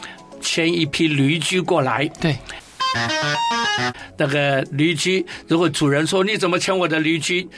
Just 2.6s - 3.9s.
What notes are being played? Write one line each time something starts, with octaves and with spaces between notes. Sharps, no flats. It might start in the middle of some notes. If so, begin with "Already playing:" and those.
C5
A#2
D#4
D3
A#5
A#3
G#4
B2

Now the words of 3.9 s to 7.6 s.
那个驴驹，如果主人说，你怎么牵我的驴驹？